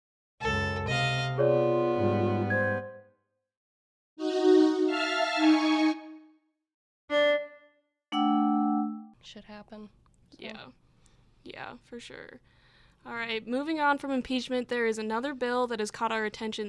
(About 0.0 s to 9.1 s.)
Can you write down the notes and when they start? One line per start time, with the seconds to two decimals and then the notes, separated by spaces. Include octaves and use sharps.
0.41 C#2 F#2 A4
0.88 C3 D#5 F5
1.38 B3 F4 G#4 C#5 D5
1.96 G#2 G3
2.50 C5 G#6
4.17 D#4 F#4
4.85 E5 F5 A5 F6
5.35 D#4 G#5 C#6
7.10 D4
8.12 A3 D4 F#5 G5 E6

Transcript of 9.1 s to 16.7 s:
should happen. So- Yeah. Yeah, for sure. All right, moving on from impeachment, there is another bill that has caught our attention